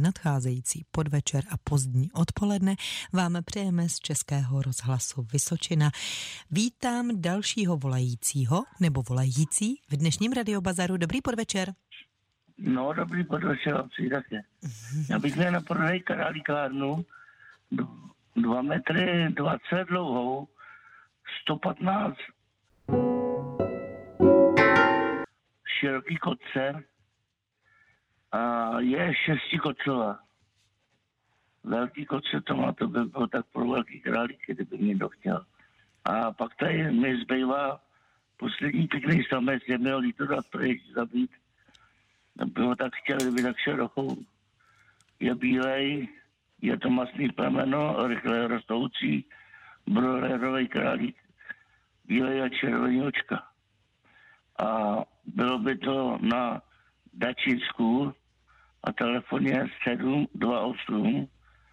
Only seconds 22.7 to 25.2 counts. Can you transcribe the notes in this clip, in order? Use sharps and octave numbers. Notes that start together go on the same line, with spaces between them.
C#3 B3
E5
C#4 E4 F#4
A3 C4
A#4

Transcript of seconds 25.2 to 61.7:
široký kotce, a je šestikocová. Velký koce to má, to by bylo tak pro velký králík, kdyby někdo chtěl. A pak tady mi zbývá poslední pěkný samec, je měl to dát pryč, zabít. Bylo tak chtěl, kdyby tak široko. Je bílej, je to masný plemeno, rychle rostoucí, broilerový králík, bílej a červený očka. A bylo by to na Dačicku a telefon je 728